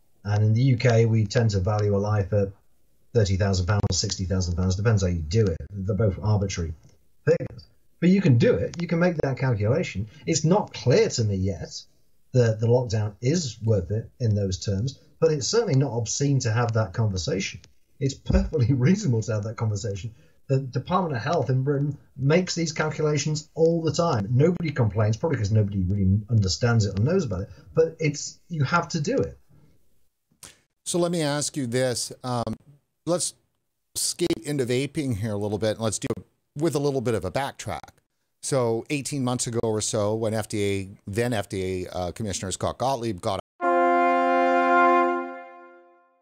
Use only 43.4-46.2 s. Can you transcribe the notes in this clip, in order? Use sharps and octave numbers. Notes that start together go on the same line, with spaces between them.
C4 F4